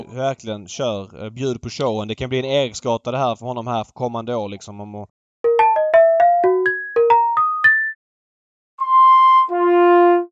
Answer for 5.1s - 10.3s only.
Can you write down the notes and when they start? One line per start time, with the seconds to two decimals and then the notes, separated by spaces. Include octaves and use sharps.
5.44 A#4
5.59 A5
5.76 D#5
5.94 E5
6.20 F5
6.44 F#4
6.66 G#6
6.96 A#4
7.10 A#5
7.37 D#6
7.64 A6
8.81 C6
9.51 F4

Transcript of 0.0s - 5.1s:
Timo. Verkligen. Kör. Bjud på showen. Det kan bli en Eriksgata det här för honom här för kommande år liksom.